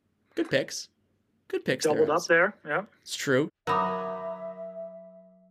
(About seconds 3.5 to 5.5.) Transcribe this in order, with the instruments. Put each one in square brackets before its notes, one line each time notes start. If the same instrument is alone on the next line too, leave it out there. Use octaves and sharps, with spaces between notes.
[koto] F#3 D#4 [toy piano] A#4 B5 D6 [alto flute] E5